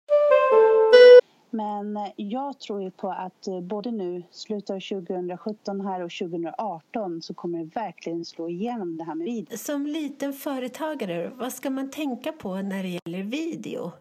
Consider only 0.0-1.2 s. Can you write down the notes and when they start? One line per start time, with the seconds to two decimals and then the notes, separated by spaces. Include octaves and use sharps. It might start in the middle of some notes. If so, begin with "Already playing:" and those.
0.11 D5
0.31 C5
0.52 A4
0.93 B4